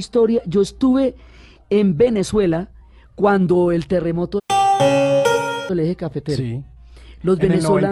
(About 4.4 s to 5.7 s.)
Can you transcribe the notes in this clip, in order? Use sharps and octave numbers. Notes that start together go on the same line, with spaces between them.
G4
C#3
A#4